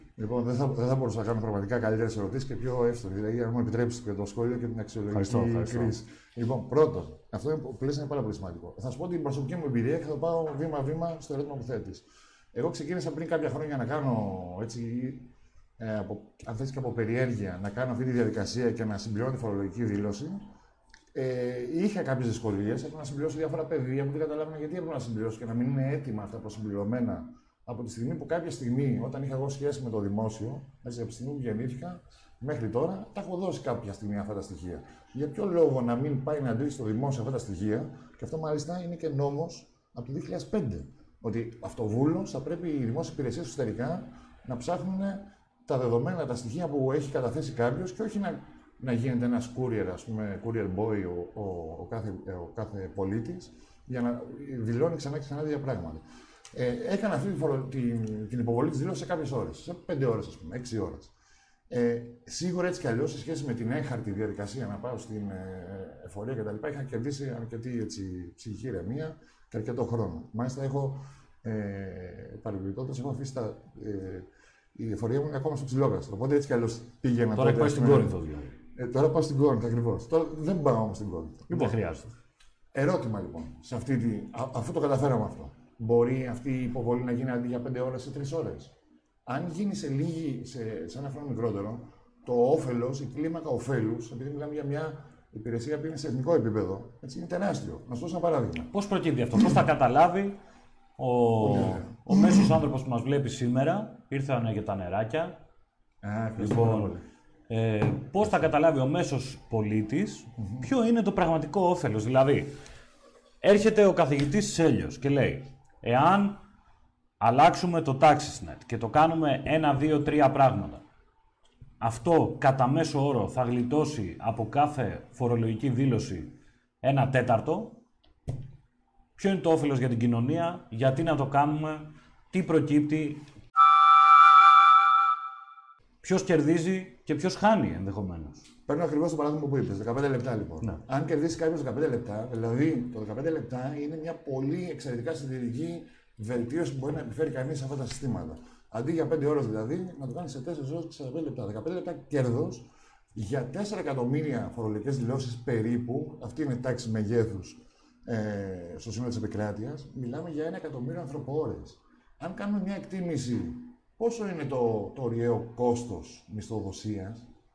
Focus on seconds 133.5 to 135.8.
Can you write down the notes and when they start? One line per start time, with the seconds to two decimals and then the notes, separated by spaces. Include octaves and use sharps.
133.56 G5 D6 E6 F6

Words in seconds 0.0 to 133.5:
Λοιπόν, δεν θα, δεν θα μπορούσα να κάνω πραγματικά καλύτερες ερωτήσεις και πιο εύστοχες. Δηλαδή, αν μου επιτρέψετε και το σχόλιο και την αξιολογική κρίση. Λοιπόν, πρώτον, αυτό που λες είναι πάρα πολύ σημαντικό. Θα σου πω την προσωπική μου εμπειρία και θα πάω βήμα-βήμα στο ερώτημα που θέτεις. Εγώ ξεκίνησα πριν κάποια χρόνια να κάνω έτσι, ε, από, αν θες και από περιέργεια, να κάνω αυτή τη διαδικασία και να συμπληρώνω τη φορολογική δήλωση. Ε, είχα κάποιες δυσκολίες. Έπρεπε να συμπληρώσω διάφορα πεδία που δεν καταλάβαινα γιατί έπρεπε να συμπληρώσω και να μην είναι έτοιμα αυτά προσυμπληρωμένα από τη στιγμή που κάποια στιγμή, όταν είχα εγώ σχέση με το δημόσιο, έτσι, από τη στιγμή που γεννήθηκα μέχρι τώρα, τα έχω δώσει κάποια στιγμή αυτά τα στοιχεία. Για ποιο λόγο να μην πάει να δει στο δημόσιο αυτά τα στοιχεία, και αυτό μάλιστα είναι και νόμος από το 2005. Ότι αυτοβούλος θα πρέπει οι δημόσιες υπηρεσίες εσωτερικά να ψάχνουν τα δεδομένα, τα στοιχεία που έχει καταθέσει κάποιος και όχι να να γίνεται ένας courier, ας πούμε, courier boy ο, ο, ο κάθε, ο κάθε πολίτης για να δηλώνει ξανά και ξανά δύο πράγματα. Ε, έκανα αυτή την, την υποβολή της δήλωσης σε κάποιες ώρες, σε πέντε ώρες, ας πούμε, έξι ώρες. Ε, σίγουρα έτσι κι αλλιώς, σε σχέση με την έχαρτη διαδικασία να πάω στην ε, εφορία κτλ., είχα κερδίσει αρκετή έτσι, ψυχική ηρεμία και αρκετό χρόνο. Μάλιστα, έχω ε, έχω αφήσει τα, ε, η εφορία μου είναι ακόμα στο ψηλόκαστρο. Οπότε έτσι κι αλλιώς πήγαινα. Τώρα πάει στην Κόρινθο δηλαδή. Ε, τώρα πάω στην Κόρινθο ακριβώς. Τώρα δεν πάω όμως στην Κόρινθο. Λοιπόν, δεν χρειάζεται. Ερώτημα λοιπόν, σε αυτή τη, α, αφού το καταφέραμε αυτό, μπορεί αυτή η υποβολή να γίνει αντί για 5 ώρες ή 3 ώρες; Αν γίνει σε, λίγη, σε, σε ένα χρόνο μικρότερο, το όφελος, η κλίμακα ωφέλους, επειδή μιλάμε για μια υπηρεσία που είναι σε εθνικό επίπεδο, έτσι, είναι τεράστιο. Να σου δώσω ένα παράδειγμα. Πώς προκύπτει αυτό, πώς θα καταλάβει ο, ο μέσος άνθρωπος που μας βλέπει σήμερα, ήρθαν για τα νεράκια. Α, λοιπόν, ε, πώς θα καταλάβει ο μέσος ποιο είναι το πραγματικό όφελος. Δηλαδή, έρχεται ο καθηγητής Σέλιος και λέει, εάν αλλάξουμε το TaxisNet και το κάνουμε ένα, δύο, τρία πράγματα, αυτό κατά μέσο όρο θα γλιτώσει από κάθε φορολογική δήλωση ένα τέταρτο. Ποιο είναι το όφελος για την κοινωνία, γιατί να το κάνουμε, τι προκύπτει,